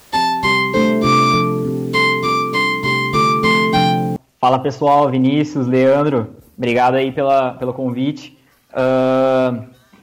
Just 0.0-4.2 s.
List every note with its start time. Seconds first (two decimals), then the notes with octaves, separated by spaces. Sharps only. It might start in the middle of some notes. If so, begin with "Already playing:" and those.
0.13 F3 C4 G4 A5
0.43 C3 G3 C4 G4 C6
0.74 A3 D4 A4 C5
1.03 C3 A3 D4 F4 D6
1.33 F3 D4 A4
1.64 F3 C4 G4
1.94 G3 D4 A4 C6
2.23 G3 C4 F4 A4 D6
2.53 G3 D4 A4 C6
2.83 C3 A3 D4 G4 C6
3.13 D3 A3 F4 A4 D6
3.43 F3 A3 C4 A4 C6
3.73 C3 F3 D4 G5